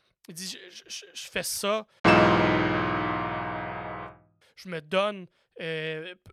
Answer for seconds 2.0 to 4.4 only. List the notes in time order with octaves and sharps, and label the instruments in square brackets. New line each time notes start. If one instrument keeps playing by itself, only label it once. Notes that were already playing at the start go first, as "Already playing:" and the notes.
[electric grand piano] B1 G#2 E3 D#4 F4 E7